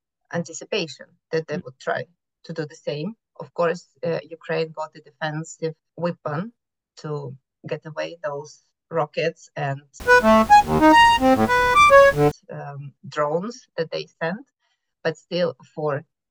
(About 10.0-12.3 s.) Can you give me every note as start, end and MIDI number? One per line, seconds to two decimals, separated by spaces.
10.08 10.18 71
10.23 10.42 57
10.51 10.59 80
10.64 10.78 39
10.81 10.92 63
10.92 11.16 82
11.20 11.33 60
11.35 11.45 45
11.48 11.73 71
11.75 11.89 86
11.91 12.09 73
12.14 12.28 50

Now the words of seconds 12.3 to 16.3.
um, drones that they sent. But still, for